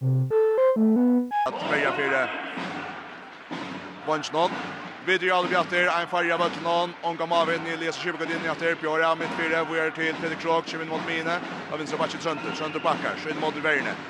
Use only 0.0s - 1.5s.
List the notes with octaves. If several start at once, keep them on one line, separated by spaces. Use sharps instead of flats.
C3
A4
C5
A3
B3
G#5